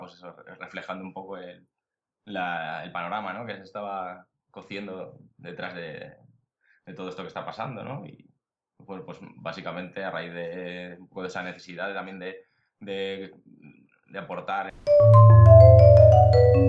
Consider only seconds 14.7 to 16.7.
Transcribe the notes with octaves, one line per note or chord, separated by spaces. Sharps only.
D5
A2
C6
F2
E5
C5
D5
D#5
F#5
B4
C#4